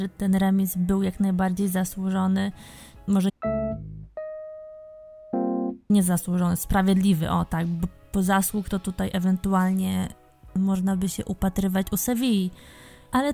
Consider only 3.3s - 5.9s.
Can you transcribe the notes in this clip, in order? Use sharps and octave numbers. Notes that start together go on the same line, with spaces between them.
C#2 A3 E5 E6
G#1
D#5
G3 A#3 C4 F4